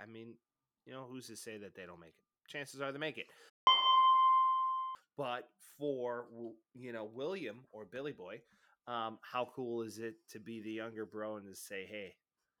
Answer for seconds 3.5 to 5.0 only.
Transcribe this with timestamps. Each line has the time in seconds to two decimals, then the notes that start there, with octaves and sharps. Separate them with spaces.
3.67 C6